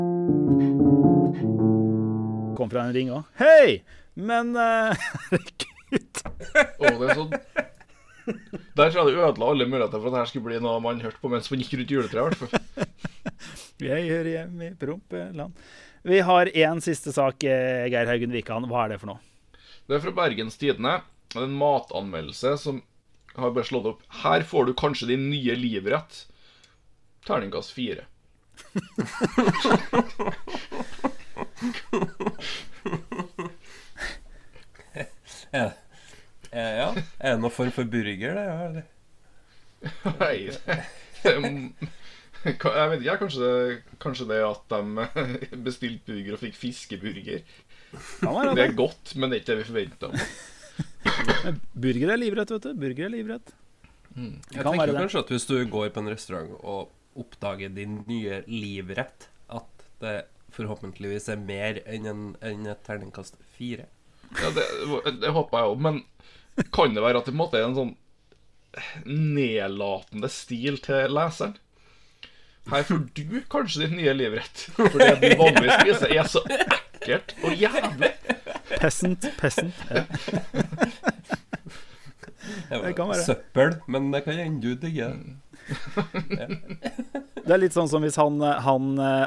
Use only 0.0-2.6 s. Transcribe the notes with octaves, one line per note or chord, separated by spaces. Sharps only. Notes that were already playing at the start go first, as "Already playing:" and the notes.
Already playing: F3
D3
C#3
D3
C#3
F3
A2
A2